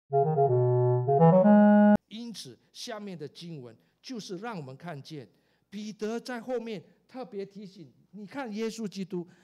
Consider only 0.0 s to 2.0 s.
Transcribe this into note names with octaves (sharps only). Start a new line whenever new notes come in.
C#3
D#3
C#3
B2
C#3
E3
F#3
G#3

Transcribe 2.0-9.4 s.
因此，下面的经文就是让我们看见，彼得在后面特别提醒：你看，耶稣基督，